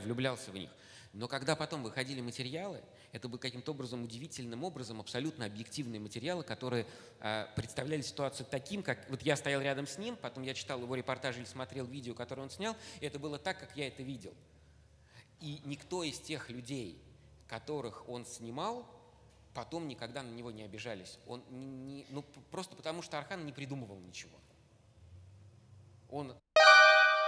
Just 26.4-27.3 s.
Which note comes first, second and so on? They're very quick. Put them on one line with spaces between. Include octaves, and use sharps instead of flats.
D#5 G5 F#6 D6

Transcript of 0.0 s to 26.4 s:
влюблялся в них. Но когда потом выходили материалы, это был каким-то образом, удивительным образом, абсолютно объективные материалы, которые э, представляли ситуацию таким, как... Вот я стоял рядом с ним, потом я читал его репортаж или смотрел видео, которое он снял, и это было так, как я это видел. И никто из тех людей, которых он снимал, потом никогда на него не обижались. Он не, ну, просто потому, что Архан не придумывал ничего. Он,